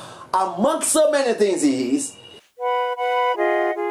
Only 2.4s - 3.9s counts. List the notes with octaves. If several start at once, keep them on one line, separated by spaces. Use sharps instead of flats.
B4 F#5 B5
B4 F#5 B5
F4 G#4 D#5 F#5
F4 G#4